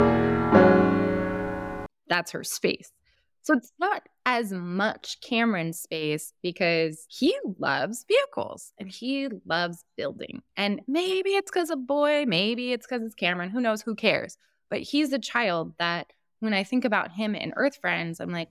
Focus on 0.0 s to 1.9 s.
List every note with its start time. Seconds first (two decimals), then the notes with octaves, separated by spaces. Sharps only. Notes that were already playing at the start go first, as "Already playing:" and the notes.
Already playing: E2 B2 A#3 G#4
0.52 G#2 F#3 C#4